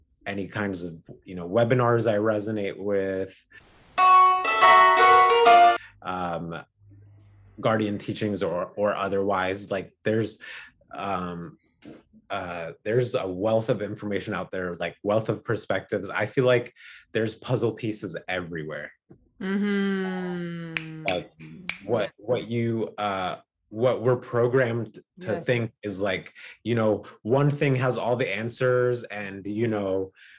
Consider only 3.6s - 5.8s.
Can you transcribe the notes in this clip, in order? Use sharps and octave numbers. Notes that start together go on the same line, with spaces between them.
F#4
A4 E5
F#4 E5 A#5
F#4 A#4 B4 C#6
A#4
D4 F4 D5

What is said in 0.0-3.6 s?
any kinds of, you know, webinars I resonate with,